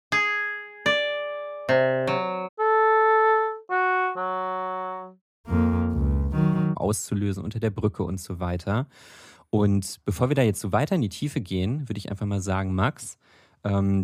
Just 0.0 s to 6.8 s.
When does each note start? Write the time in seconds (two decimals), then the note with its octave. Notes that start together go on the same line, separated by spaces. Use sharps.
0.12 G#4
0.86 D5
1.69 C3
2.07 F#3
2.60 A4
3.70 F#4
4.17 F#3
5.46 F2 A#3
5.93 C#2
6.32 D#3 F#3